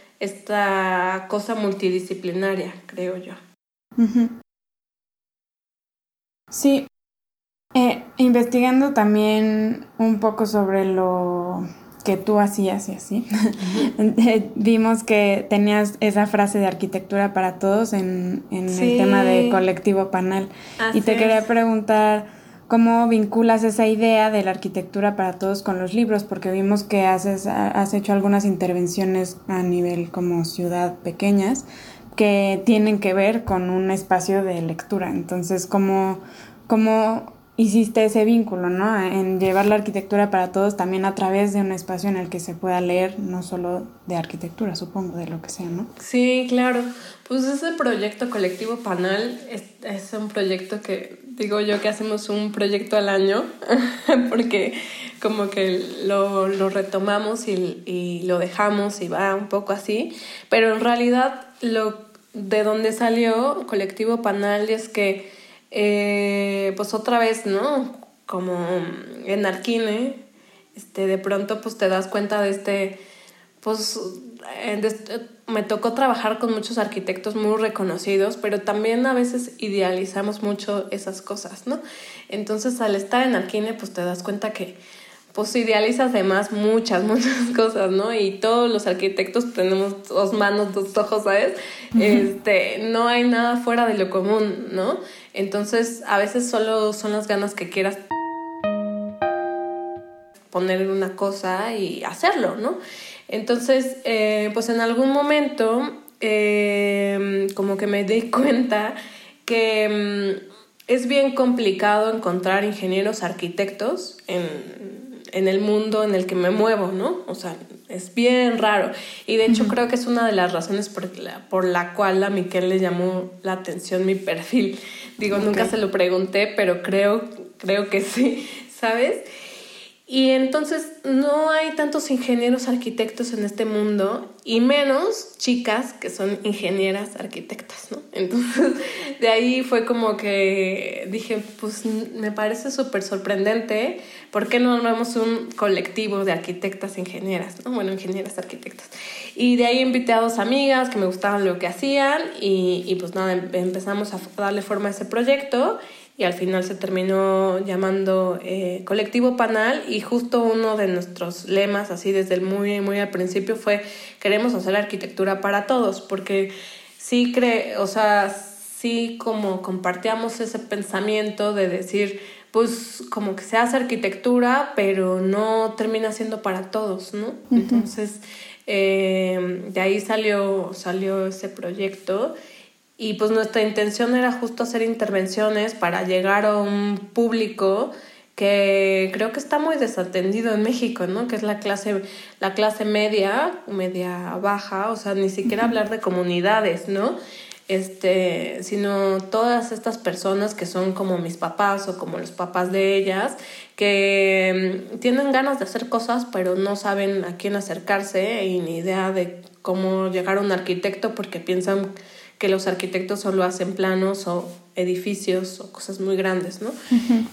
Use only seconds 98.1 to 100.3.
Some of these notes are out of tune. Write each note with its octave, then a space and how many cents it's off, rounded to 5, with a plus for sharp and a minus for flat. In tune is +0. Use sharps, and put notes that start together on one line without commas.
E4 +0 A#5 +0
G#3 +0 D#5 +0
F4 +0 D#5 +0 G5 +10